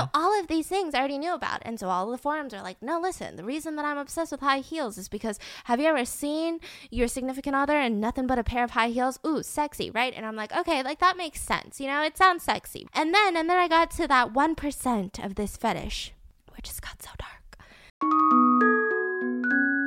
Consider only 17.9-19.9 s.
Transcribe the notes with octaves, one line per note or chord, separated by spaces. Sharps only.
D#4 C#6
D#6
C#6
B3 D#6
A4 G#6
F#4
B3
F#6
C#4 G#6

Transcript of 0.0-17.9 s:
so all of these things I already knew about. And so all of the forums are like, no, listen, the reason that I'm obsessed with high heels is because have you ever seen your significant other and nothing but a pair of high heels? Ooh, sexy, right? And I'm like, okay, like that makes sense. You know, it sounds sexy. And then, and then I got to that 1% of this fetish, which has got so dark.